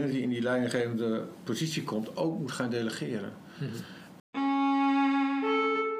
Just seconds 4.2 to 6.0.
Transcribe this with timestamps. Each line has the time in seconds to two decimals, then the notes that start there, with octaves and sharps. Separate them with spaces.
4.35 C#4
5.44 A4